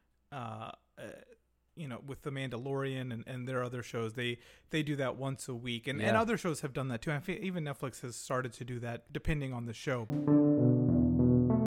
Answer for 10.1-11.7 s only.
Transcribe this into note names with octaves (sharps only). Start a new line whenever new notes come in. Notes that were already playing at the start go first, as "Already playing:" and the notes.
Already playing: D3 C4
D3
B2
E2
B2
A3